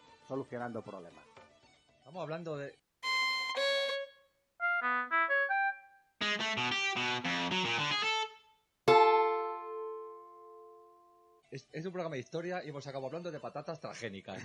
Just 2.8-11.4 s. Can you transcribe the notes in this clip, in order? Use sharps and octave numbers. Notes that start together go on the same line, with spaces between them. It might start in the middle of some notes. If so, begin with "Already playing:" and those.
C6
C#5
F5
B3
E4
C#5
G5
G#3
A3
B2
G4
B2
F2
F#3
A#2
D3
G#4
A4
F4 A4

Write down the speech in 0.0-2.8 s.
solucionando problemas. Estamos hablando de.